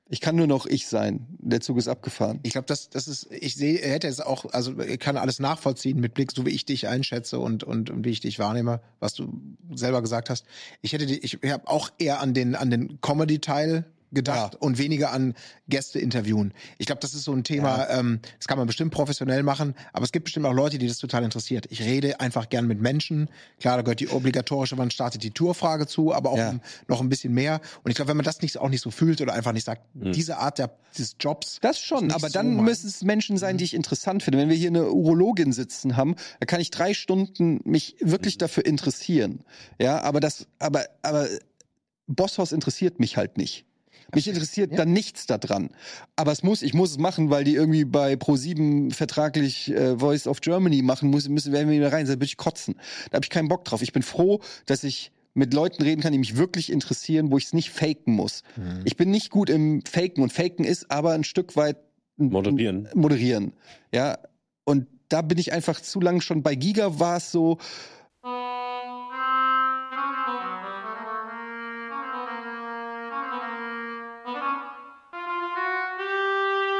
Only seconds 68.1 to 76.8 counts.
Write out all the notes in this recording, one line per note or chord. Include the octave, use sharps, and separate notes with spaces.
B3
C4
C4
C#4
C4
B3
F#3
G3
A3
A#3
A3
A#3
C#4
C4
B3
A#3
A#3
C#4
C4
B3
A#3
B3
D4
C#4
F4
F4
F4
F#4
G4